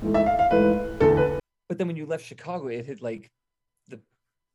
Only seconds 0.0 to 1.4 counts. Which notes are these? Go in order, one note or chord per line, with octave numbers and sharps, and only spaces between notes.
G#2 E3 A3
E5
F5
F5
G#2 E3 A3 B4
E2 D3 A3 A4
B4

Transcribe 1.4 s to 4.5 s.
But then when you left Chicago, it had like the.